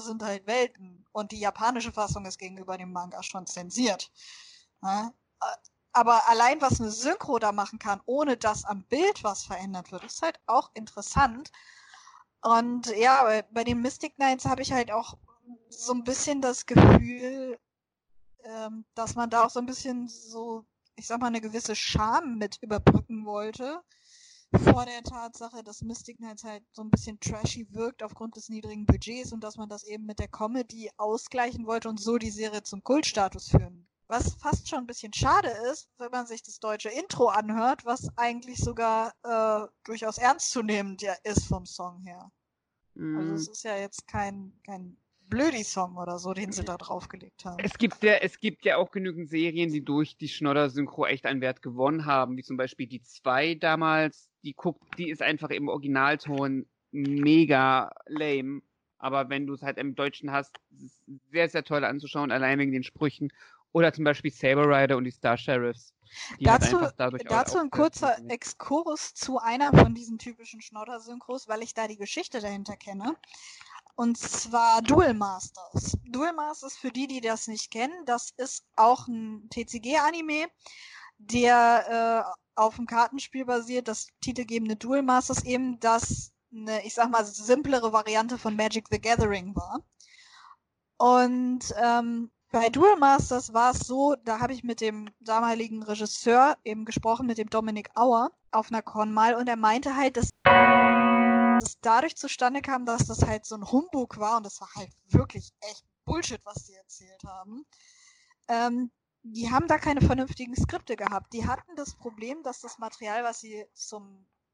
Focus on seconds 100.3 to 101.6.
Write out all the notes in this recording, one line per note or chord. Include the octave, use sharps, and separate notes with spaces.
A#3 B3 F#4 C#5 B5